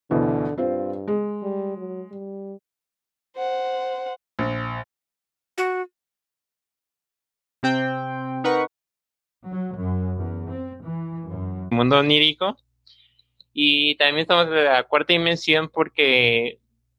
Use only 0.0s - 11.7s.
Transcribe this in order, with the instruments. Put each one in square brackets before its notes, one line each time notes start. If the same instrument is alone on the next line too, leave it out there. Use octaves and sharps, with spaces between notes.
[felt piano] D2 B2 E3 [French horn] D3
[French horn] G2 [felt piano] C4 F4 C5
[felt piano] G#3
[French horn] G3
F#3
G3
[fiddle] C5 F#5
[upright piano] A#1
[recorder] F#4
[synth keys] C3 C4 G5
D#4 A#4 B4 F#5 C#6
[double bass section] F#3
F#2
E2
C4
E3
F#2